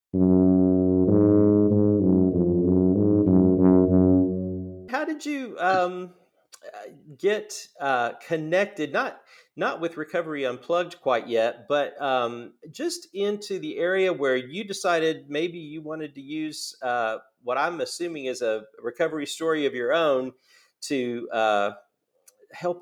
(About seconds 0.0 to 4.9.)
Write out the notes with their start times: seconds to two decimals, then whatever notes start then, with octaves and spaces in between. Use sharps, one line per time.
0.14 F#2
1.07 G#2
1.70 G#2
2.01 F#2
2.33 F2
2.64 F#2
2.96 G#2
3.26 F#2
3.58 F#2
3.88 F#2